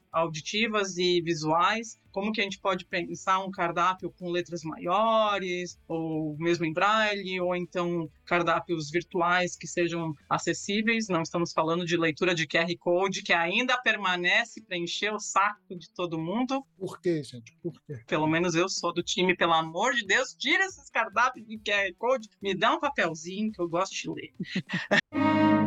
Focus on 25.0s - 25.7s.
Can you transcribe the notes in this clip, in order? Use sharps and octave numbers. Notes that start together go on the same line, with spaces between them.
G#2 D#3 A3 C#4 D#4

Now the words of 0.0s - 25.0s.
auditivas e visuais como que a gente pode pensar um cardápio com letras maiores, ou mesmo em braille, ou então cardápios virtuais que sejam acessíveis. Não estamos falando de leitura de QR Code, que ainda permanece para encher o saco de todo mundo. Por quê, gente? Por quê? Pelo menos eu sou do time, pelo amor de Deus, tira esses cardápios de QR Code, me dá um papelzinho que eu gosto de ler.